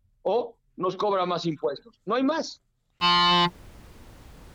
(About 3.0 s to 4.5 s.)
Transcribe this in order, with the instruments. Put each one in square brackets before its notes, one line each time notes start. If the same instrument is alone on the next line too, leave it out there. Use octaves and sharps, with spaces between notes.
[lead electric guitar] F3